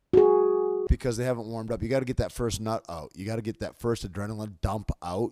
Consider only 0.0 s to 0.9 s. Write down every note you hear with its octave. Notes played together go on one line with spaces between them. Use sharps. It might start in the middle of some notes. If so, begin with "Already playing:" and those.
F#4 G#4